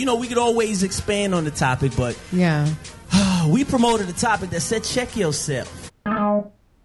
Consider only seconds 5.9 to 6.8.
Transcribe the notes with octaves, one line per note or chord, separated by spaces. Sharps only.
G#3
A3
G#3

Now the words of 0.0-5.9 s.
You know, we could always expand on the topic, but Yeah. we promoted a topic that said check yourself.